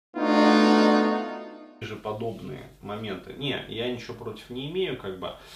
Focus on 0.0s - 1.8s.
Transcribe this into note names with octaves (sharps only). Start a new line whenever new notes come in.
A3 B3 D4 D#4 F4 F#4